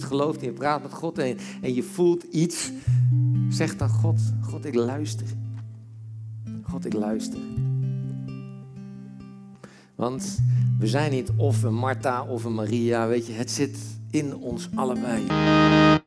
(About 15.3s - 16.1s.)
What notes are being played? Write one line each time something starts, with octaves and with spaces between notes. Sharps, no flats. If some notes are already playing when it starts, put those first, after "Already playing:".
Already playing: D#2 D#3 G#3
D#4
D#4